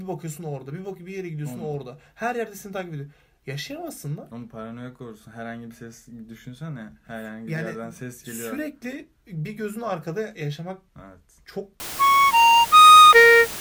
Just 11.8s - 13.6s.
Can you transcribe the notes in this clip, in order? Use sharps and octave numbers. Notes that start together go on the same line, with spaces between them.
C#6
A#5
D#6
A#4